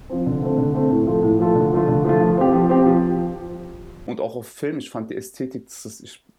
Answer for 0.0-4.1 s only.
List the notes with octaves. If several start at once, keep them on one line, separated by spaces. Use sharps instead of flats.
F3 C4
D3
A3 C4
D3
A3 C4
A2
F3 A3 F4 A4
A2
F3 A3 F4 A4
D3
F3 A3 F4
D3
F3 A3 F4
F3
C4 G4
F3
C4 G4
F3